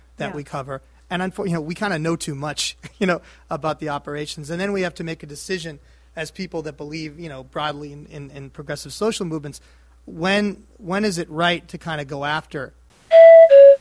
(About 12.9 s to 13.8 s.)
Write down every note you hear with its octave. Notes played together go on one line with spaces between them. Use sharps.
E5
C#5